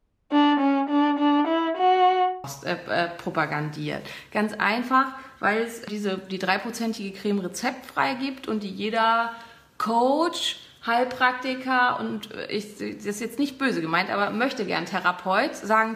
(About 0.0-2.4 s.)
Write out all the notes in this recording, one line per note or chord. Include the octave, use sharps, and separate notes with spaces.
D4
C#4
D4
D4
E4
F#4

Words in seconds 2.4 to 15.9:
äh, äh, propagandiert? Ganz einfach, weil es diese, die dreiprozentige Creme rezeptfrei gibt und die jeder Coach, Heilpraktiker und ich, das ist jetzt nicht böse gemeint, aber möchte gern Therapeut sagen